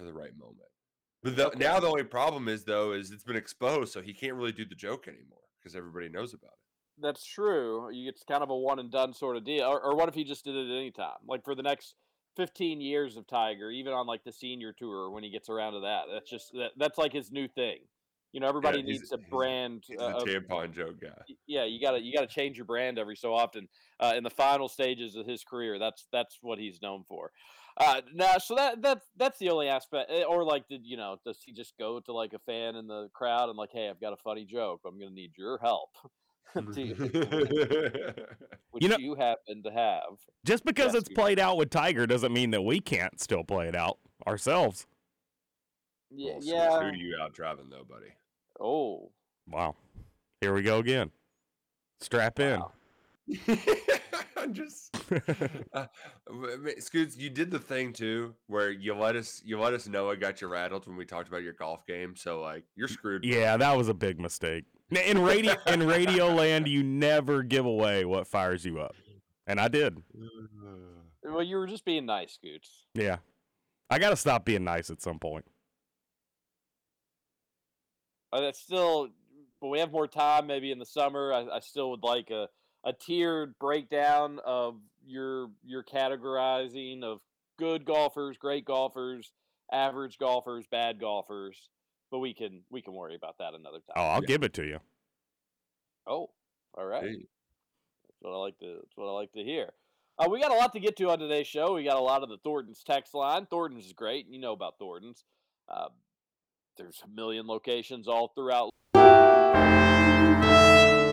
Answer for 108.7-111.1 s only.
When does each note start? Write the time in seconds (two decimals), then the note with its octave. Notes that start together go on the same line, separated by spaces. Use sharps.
108.95 A#3 E4 F#4 G4
109.54 F1 D#4 C5
110.42 D3 E5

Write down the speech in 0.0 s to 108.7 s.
the right moment. But the, now the only problem is though is it's been exposed, so he can't really do the joke anymore because everybody knows about it. That's true. You it's kind of a one and done sort of deal. Or, or what if he just did it at any time? Like for the next 15 years of Tiger, even on like the senior tour when he gets around to that. That's just that, that's like his new thing. You know, everybody Yeah, needs a he's- brand. He's uh, a of- tampon joke guy. yeah, you got to you got to change your brand every so often. Uh, in the final stages of his career, that's that's what he's known for. Uh, now, so that that's that's the only aspect. eh, Or like, did you know? Does he just go to like a fan in the crowd and like, hey, I've got a funny joke. I'm going to need your help. which You know- you happen to have. Just because Yes, it's you- played out with Tiger doesn't mean that we can't still play it out ourselves. Yeah, Well, so yeah. Who do you out driving though, buddy? Oh, Wow. Here we go again. Strap in. Wow. I'm just uh, Scoots, you did the thing too where you let us you let us know I got you rattled when we talked about your golf game. So like you're screwed. Yeah, that was a big mistake. In radio in radio land, you never give away what fires you up. And I did. well, you were just being nice, Scoots. Yeah. I got to stop being nice at some point. That's still, but we have more time. Maybe in the summer, I, I still would like a, a tiered breakdown of your your categorizing of good golfers, great golfers, average golfers, bad golfers. But we can we can worry about that another time. Oh, I'll give it to you. Oh, all right. Hey. That's what I like to. That's what I like to hear. Uh, we got a lot to get to on today's show. We got a lot of the Thornton's text line. Thornton's is great. You know about Thornton's. Uh, there's a million locations all throughout